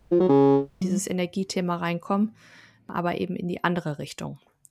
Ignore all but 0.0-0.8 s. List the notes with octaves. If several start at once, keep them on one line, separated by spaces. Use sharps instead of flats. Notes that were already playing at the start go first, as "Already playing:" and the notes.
F3
F#3
C#3